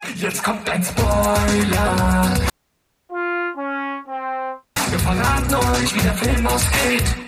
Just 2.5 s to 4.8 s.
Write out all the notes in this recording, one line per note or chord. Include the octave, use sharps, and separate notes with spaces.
F4
C#4
C4